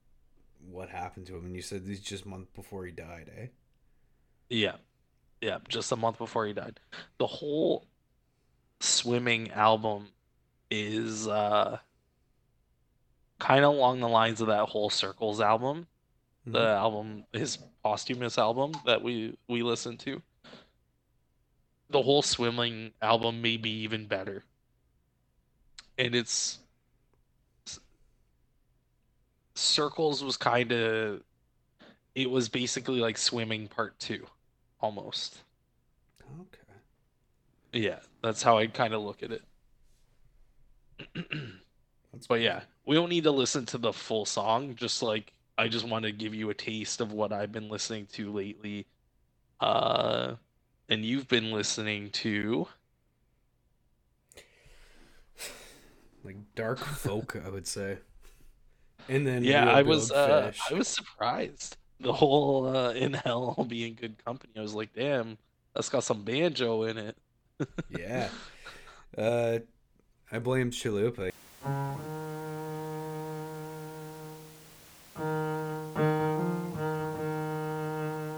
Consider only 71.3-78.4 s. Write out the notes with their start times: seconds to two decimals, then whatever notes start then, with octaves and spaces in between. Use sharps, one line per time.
71.62 C#3
72.01 D#3
75.17 D#3
75.96 D#3
76.36 F3
76.75 D#3
77.15 D#3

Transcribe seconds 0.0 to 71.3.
what happened to him. And you said this just month before he died, eh? Yeah. Yeah, just a month before he died. The whole swimming album is uh kind of along the lines of that whole Circles album, the Mhm. album, his posthumous album that we we listened to. The whole Swimming album may be even better, and it's Circles was kind of it was basically like Swimming Part Two, almost. Okay. Yeah, that's how I kind of look at it. But yeah, we don't need to listen to the full song. Just like I just want to give you a taste of what I've been listening to lately. Uh, and you've been listening to like dark folk, I would say. And then yeah, I was uh, I was surprised. The whole uh, in hell being good company. I was like, damn, that's got some banjo in it. yeah. Uh, I blame Chalupa.